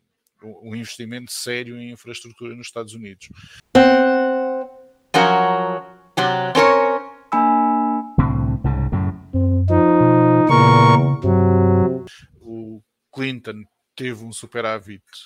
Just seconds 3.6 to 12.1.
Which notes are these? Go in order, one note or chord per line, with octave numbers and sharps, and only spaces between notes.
C4 F#5
F3 F#3 C#4 F#4 A#4
C3 F#3 G4
C4 C#4 A#4 C#5
A#3 D4 G#5 B5 E6
C2 A2 D3 C4
C2 G#2 C#3
F#2 A2 C#3
F#2 C4
F3 D#4
B2
E2 A#2 C#3 A#4 C#6
G2 C3 F#3